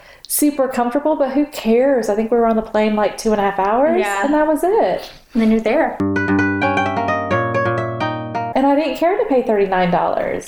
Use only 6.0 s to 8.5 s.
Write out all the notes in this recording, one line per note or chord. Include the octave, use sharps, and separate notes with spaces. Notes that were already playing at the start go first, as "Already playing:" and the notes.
Already playing: G2
B4
G2
B4
C#4 G5
G5
E5
A#3
D#5
A#2 C#5
C#5
A#2
E5
D#4 G5
A#3